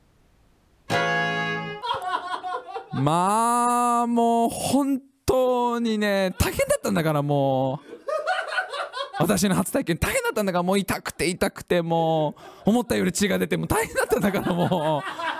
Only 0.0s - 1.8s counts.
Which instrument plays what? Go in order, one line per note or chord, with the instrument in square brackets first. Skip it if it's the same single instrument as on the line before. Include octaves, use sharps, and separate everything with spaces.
[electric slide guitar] A2 E3 A#5 [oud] C#4 F4 B4 [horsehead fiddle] G#4 [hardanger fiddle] C#5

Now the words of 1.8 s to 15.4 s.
まあもう本当当にね大変だったんだからもう。私の初体験大変だったんだからもう痛くて痛くてもう思ったより血が出てもう大変だったんだからもう。